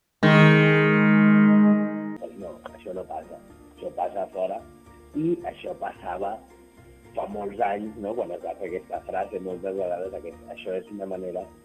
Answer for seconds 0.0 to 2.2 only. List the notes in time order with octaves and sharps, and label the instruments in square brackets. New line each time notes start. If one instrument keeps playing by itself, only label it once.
[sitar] D#3 [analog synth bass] G#3